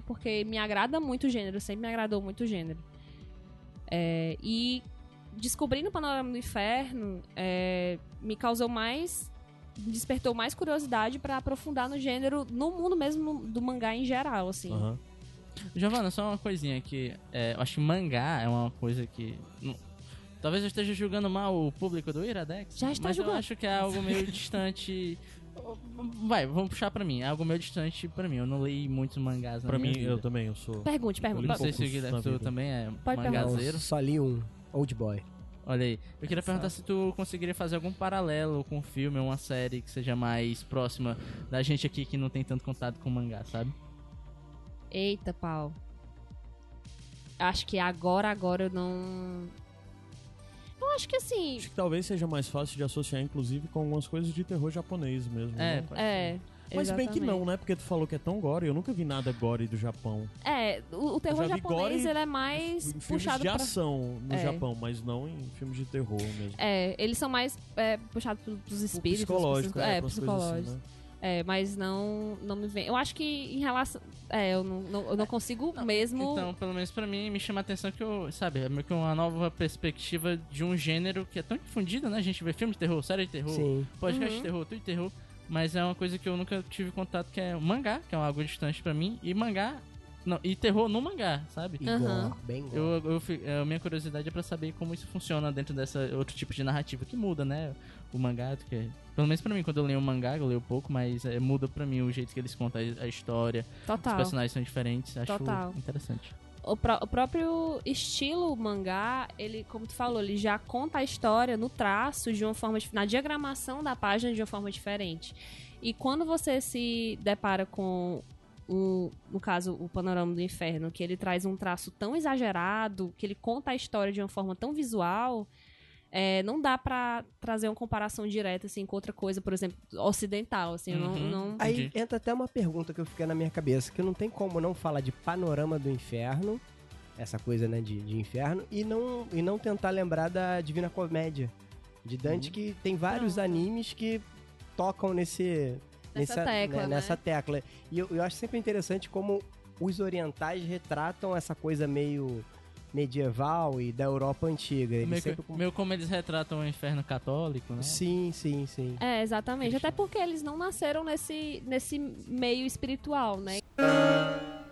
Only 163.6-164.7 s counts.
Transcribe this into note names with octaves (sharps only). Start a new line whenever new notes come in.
D#3 C#4 D4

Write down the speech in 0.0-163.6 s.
Porque me agrada muito o gênero, sempre me agradou muito o gênero. É, e descobrindo o Panorama do Inferno é, me causou mais. despertou mais curiosidade pra aprofundar no gênero, no mundo mesmo do mangá em geral, assim. Aham. Giovana, só uma coisinha que é, eu acho que mangá é uma coisa que. não- talvez eu esteja julgando mal o público do Iradex. Já está mas julgando. eu acho que é algo meio distante. Vai, vamos puxar pra mim. É algo meio distante pra mim. Eu não li muitos mangás na Pra minha mim, vida. eu também, eu sou. Pergunte, pergunte. Não li sei se o Guilherme tu também é Pode perguntar. mangazeiro. Não, só li um. Old Boy. Olha aí. Eu queria perguntar se tu conseguiria fazer algum paralelo com um filme ou uma série que seja mais próxima da gente aqui que não tem tanto contato com mangá, sabe? Eita, pau. Acho que agora, agora eu não. Eu acho que assim. Acho que talvez seja mais fácil de associar, inclusive, com algumas coisas de terror japonês mesmo. É, né? É. Mas bem que exatamente. não, né? Porque tu falou que é tão gore. Eu nunca vi nada gore do Japão. É, o, o terror japonês gore ele é mais Em filmes puxado de pra. ação no É. Japão, mas não em filmes de terror mesmo. É, eles são mais é, puxados pro- pros O espíritos. psicológico, pros- é, é, psicológicos. assim, né? É, mas não, não me vem. Eu acho que em relação. É, eu não, não- eu não consigo mesmo. Então, pelo menos pra mim, me chama a atenção que eu, sabe, é meio que uma nova perspectiva de um gênero que é tão difundido, né? A gente vê filme de terror, série de terror, Sim. podcast Uhum. de terror, tudo de terror. Mas é uma coisa que eu nunca tive contato, que é o mangá, que é algo distante pra mim. E mangá. Não, e terror no mangá, sabe? Aham. gore, bem. Eu, eu, a minha curiosidade é pra saber como isso funciona dentro dessa outro tipo de narrativa que muda, né? O mangá, que pelo menos pra mim, quando eu leio um mangá, eu leio pouco, mas é, muda pra mim o jeito que eles contam a, a história. Os Total. personagens são diferentes, acho Total. interessante. O, pró- o próprio estilo mangá, ele, como tu falou, ele já conta a história no traço de uma forma na diagramação da página de uma forma diferente. E quando você se depara com um, no caso, o Panorama do Inferno, que ele traz um traço tão exagerado, que ele conta a história de uma forma tão visual, é, não dá pra trazer uma comparação direta, assim, com outra coisa, por exemplo, ocidental, assim, eu não... Uhum. não- Aí entra até uma pergunta que eu fiquei na minha cabeça, que não tem como não falar de panorama do inferno, essa coisa, né, de, de inferno, e não, e não tentar lembrar da Divina Comédia, de Dante, que tem vários Pronto. animes que tocam nesse... Nessa tecla, né? Nessa tecla. E eu, eu acho sempre interessante como os orientais retratam essa coisa meio medieval e da Europa antiga. Eles Meio, sempre que- meio como eles retratam o inferno católico, né? Sim, sim, sim. É, exatamente. Até porque eles não nasceram nesse, nesse meio espiritual, né?